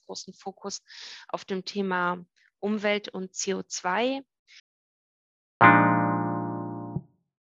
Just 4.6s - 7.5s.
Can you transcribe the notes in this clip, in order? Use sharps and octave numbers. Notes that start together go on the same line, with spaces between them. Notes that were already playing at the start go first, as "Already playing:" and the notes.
A#2 F3 G#3 D4 D#4